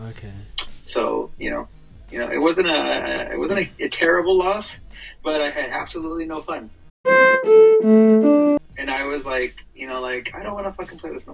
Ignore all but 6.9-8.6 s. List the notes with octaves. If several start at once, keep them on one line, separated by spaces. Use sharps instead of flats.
C5
A4
A3
D4